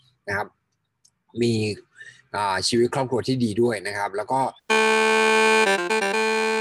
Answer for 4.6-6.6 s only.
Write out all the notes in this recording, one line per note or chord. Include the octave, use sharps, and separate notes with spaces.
A3
G3
F3
A3
G3
A3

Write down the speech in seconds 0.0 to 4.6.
นะครับมีชีวิตครอบครัวที่ดีด้วยนะครับ แล้วก็